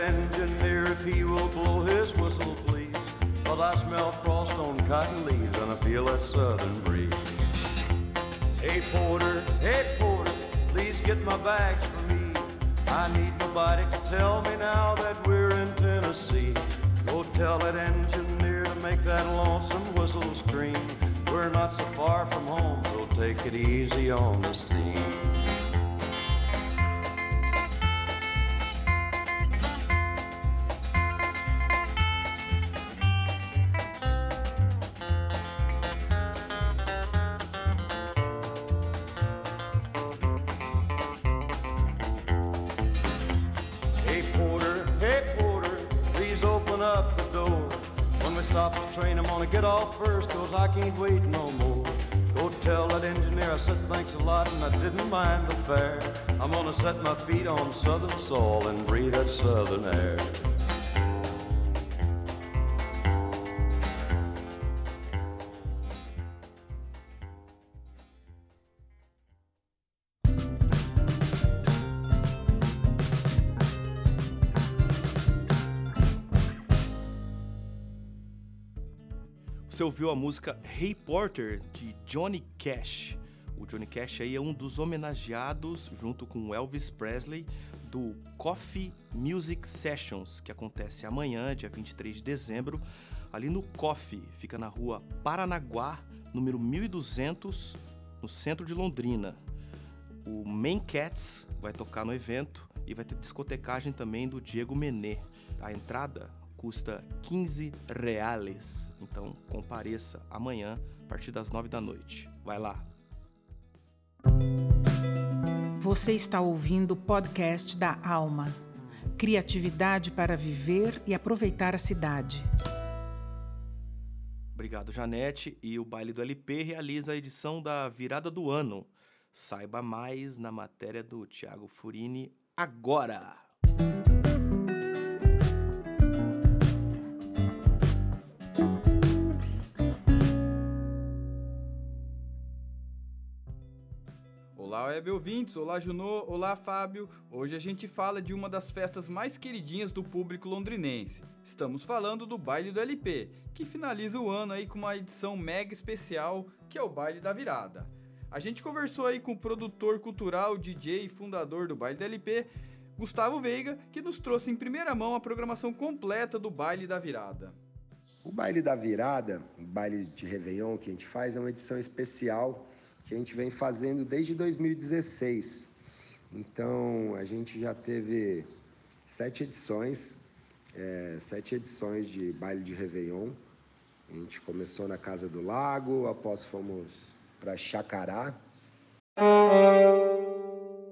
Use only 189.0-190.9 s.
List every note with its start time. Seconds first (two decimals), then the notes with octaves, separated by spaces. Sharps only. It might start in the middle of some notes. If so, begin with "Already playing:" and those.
189.19 G#3
189.50 G3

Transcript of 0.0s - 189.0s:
engineer if he will blow his whistle, please. Cause I smell frost on cotton leaves and I feel that southern breeze. Hey porter, hey porter, please get my bags for me. I need nobody to tell me now that we're in Tennessee. Go tell that engineer to make that lonesome whistle scream. We're not so far from home, so take it easy on the steam. Hey porter, hey porter, please open up the door. When we stop the train, I'm gonna get off first, cause I can't wait no more. Go tell that engineer I said thanks a lot and I didn't mind the fare. I'm gonna set my feet on southern soil and breathe that southern air. Você ouviu a música Hey Porter de Johnny Cash. O Johnny Cash aí é um dos homenageados junto com Elvis Presley do Coffee Music Sessions, que acontece amanhã, dia 23 de dezembro, ali no Coffee, fica na rua Paranaguá, número 1200, no centro de Londrina. O Main Cats vai tocar no evento e vai ter discotecagem também do Diego Menê. A entrada custa 15 reais. Então compareça amanhã a partir das 9 da noite. Vai lá. Você está ouvindo o podcast da Alma. Criatividade para viver e aproveitar a cidade. Obrigado, Janete. E o Baile do LP realiza a edição da virada do ano. Saiba mais na matéria do Thiago Furini agora. Olá, web ouvintes, olá Junô, olá Fábio. Hoje a gente fala de uma das festas mais queridinhas do público londrinense. Estamos falando do Baile do LP, que finaliza o ano aí com uma edição mega especial, que é o Baile da Virada. A gente conversou aí com o produtor cultural, DJ e fundador do Baile do LP, Gustavo Veiga, que nos trouxe em primeira mão a programação completa do Baile da Virada. O baile da virada, o baile de Réveillon que a gente faz, é uma edição especial que a gente vem fazendo desde 2016. Então a gente já teve sete edições, é, sete edições de baile de Réveillon. A gente começou na Casa do Lago, após fomos para Chacará